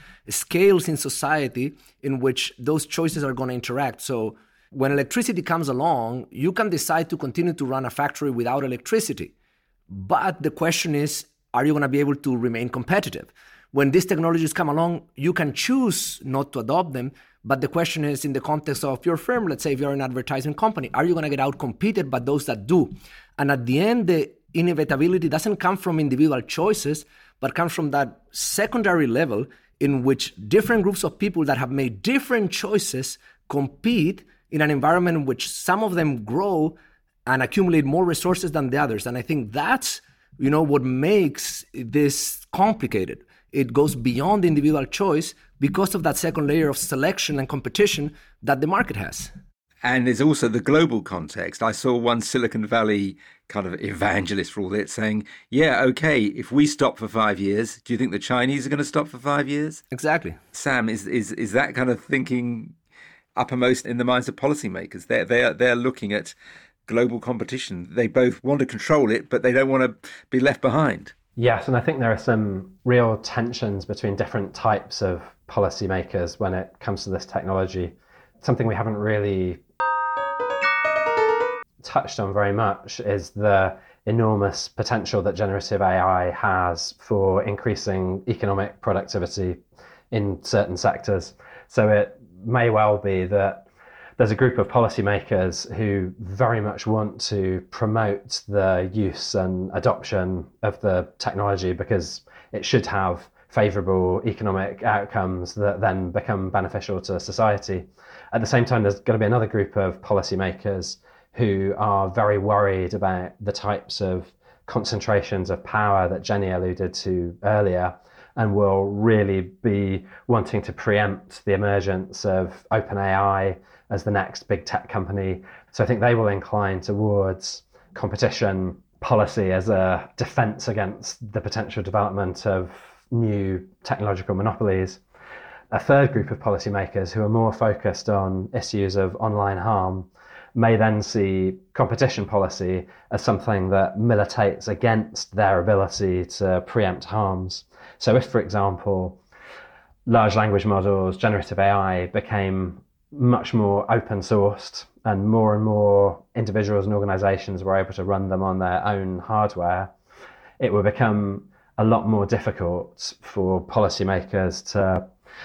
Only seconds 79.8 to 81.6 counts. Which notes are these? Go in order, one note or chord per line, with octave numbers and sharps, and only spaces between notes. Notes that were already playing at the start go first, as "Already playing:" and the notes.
Already playing: C5 A#5 D#6 G6
C#5
B4
C#5
D6 F#6 A#6 C#7 E7
D#5
D#5
A#4
A4
A#4
B4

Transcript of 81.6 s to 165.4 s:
touched on very much is the enormous potential that generative AI has for increasing economic productivity in certain sectors. So it may well be that there's a group of policymakers who very much want to promote the use and adoption of the technology because it should have favorable economic outcomes that then become beneficial to society. At the same time, there's going to be another group of policymakers who are very worried about the types of concentrations of power that Jeni alluded to earlier and will really be wanting to preempt the emergence of OpenAI as the next big tech company. So I think they will incline towards competition policy as a defense against the potential development of new technological monopolies. A third group of policymakers who are more focused on issues of online harm may then see competition policy as something that militates against their ability to preempt harms. So, if, for example, large language models, generative AI became much more open sourced and more and more individuals and organizations were able to run them on their own hardware, it would become a lot more difficult for policymakers to